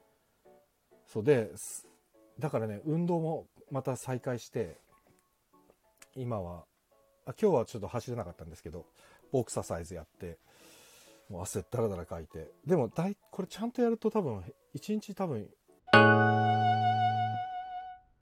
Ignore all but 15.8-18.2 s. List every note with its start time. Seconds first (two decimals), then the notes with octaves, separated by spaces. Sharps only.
15.93 A2 G#4 C#5 D#5 F#5 F#6